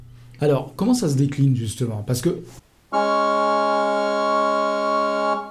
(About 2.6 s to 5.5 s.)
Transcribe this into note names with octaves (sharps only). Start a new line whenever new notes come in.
G#3 C#4 C#6 F6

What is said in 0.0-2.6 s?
Alors, comment ça se décline justement? Parce que